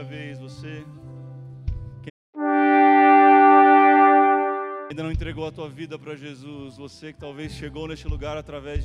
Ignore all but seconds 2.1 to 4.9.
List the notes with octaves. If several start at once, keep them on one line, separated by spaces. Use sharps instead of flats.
D4 G4